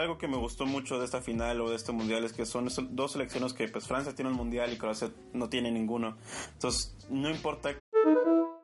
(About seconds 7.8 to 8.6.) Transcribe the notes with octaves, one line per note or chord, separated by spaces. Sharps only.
A4
D#4
B4
E4